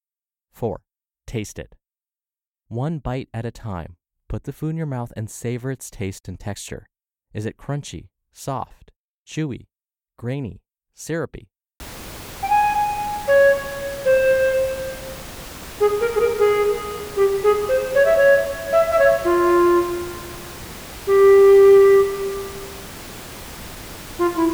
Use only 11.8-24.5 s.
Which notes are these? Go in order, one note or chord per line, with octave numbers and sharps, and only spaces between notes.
G5
G#5
C#5
C5
G#4
A#4
G#4
A#4
G#4
G4
G#4
C5
C#5
E5
C#5
E5
E5
C#5
F4
G4
F4
E4